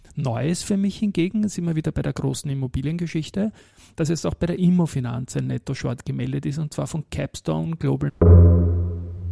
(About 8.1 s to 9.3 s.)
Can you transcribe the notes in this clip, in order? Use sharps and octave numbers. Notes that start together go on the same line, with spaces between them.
F2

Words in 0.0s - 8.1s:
Neues für mich hingegen sind wir wieder bei der großen Immobiliengeschichte, dass jetzt auch bei der Immofinanz ein Netto-Short gemeldet ist und zwar von Capstone Global